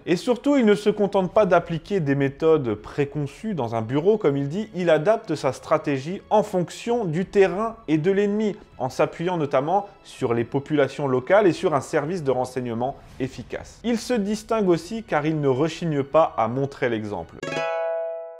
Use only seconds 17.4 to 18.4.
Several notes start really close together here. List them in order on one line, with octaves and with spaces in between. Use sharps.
C#5 E5 G#5 B4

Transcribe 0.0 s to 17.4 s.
Et surtout, il ne se contente pas d'appliquer des méthodes préconçues dans un bureau, comme il dit, il adapte sa stratégie en fonction du terrain et de l'ennemi, en s'appuyant notamment sur les populations locales et sur un service de renseignement efficace. Il se distingue aussi car il ne rechigne pas à montrer l'exemple.